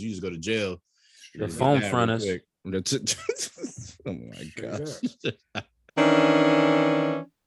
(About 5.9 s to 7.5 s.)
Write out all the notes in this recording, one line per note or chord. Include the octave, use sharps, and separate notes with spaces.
D#3 E3 C#4 D4